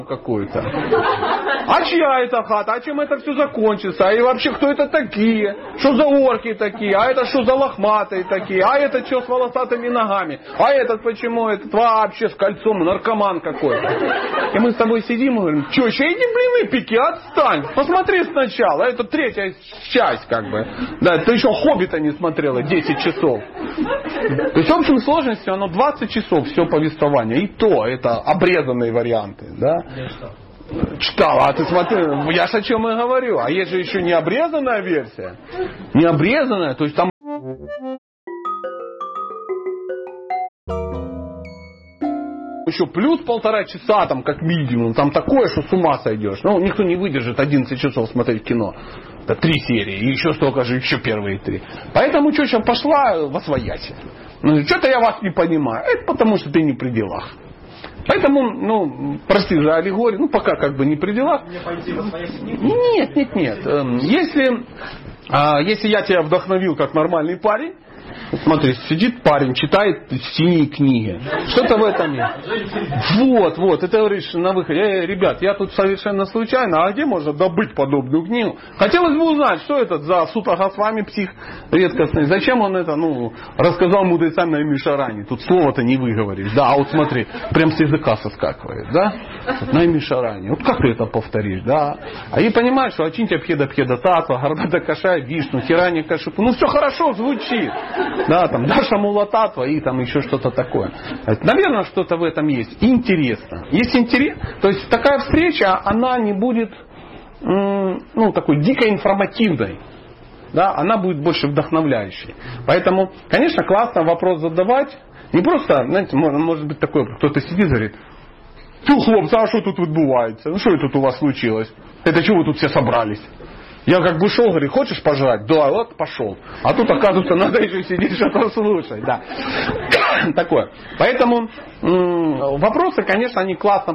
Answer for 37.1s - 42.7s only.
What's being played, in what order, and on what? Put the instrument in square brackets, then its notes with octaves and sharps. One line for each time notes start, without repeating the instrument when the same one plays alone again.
[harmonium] D4
C3
D2
D5
C4
[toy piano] F4
D#6
C5
A#4
D6
D#6
A4
F#4
F#4
C5
A5
F#5
[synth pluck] D#2 F#3 A#4 E5 D6
E2 C4 B4 D#5
C#7
C4 D4 F4 E5 F5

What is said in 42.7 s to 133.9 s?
еще плюс полтора часа, там как минимум. Там такое, что с ума сойдешь. Ну, никто не выдержит 11 часов смотреть кино. Это три серии, и еще столько же, еще первые три. Поэтому сейчас пошла во свояси. Ну, что-то я вас не понимаю. Это потому, что ты не при делах. Поэтому, ну, прости за аллегорию, ну, пока как бы не при делах. Нет, нет, нет. Эм, если, а, если я тебя вдохновил как нормальный парень, Смотри, сидит парень, читает синие книги. Что-то в этом есть. Вот, вот, это говоришь на выходе. Э, ребят, я тут совершенно случайно, а где можно добыть подобную книгу? Хотелось бы узнать, что это за сутага с вами псих редкостный. Зачем он это, ну, рассказал мудрецам на Мишаране. Тут слово-то не выговоришь. Да, а вот смотри, прям с языка соскакивает, да? На Мишаране. Вот как ты это повторишь, да? А и понимаешь, что Ачинтя Пхеда Пхеда Татва, Гарбада Кашай, Вишну, Хирани Кашипу. Ну все хорошо звучит. Да, там Даша Мулататва и там еще что-то такое. Наверное, что-то в этом есть. Интересно. Есть интерес. То есть такая встреча, она не будет ну, такой дико информативной. Да, она будет больше вдохновляющей. Поэтому, конечно, классно вопрос задавать. Не просто, знаете, может быть такое, кто-то сидит и говорит, Тю, хлопцы, а что тут відбувається? Ну что тут у вас случилось? Это чего вы тут все собрались? Я как бы шел, говорю, хочешь пожрать? Да, вот пошел. А тут, оказывается, надо еще сидеть что-то слушать. Да. Такое. Поэтому вопросы, конечно, они классно